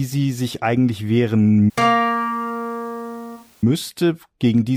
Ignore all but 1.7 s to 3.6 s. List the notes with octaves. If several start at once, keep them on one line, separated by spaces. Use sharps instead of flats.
A#3 A#4